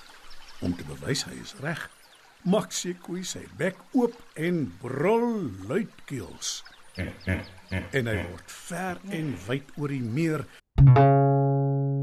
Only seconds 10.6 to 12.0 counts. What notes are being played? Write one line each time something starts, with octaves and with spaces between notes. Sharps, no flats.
C#3
B2
C#3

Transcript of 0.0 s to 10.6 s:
Om te bewys hy is reg, maak Sekoe sy bek oop en brul luidkeels. en hy word ver en wyd oor die meer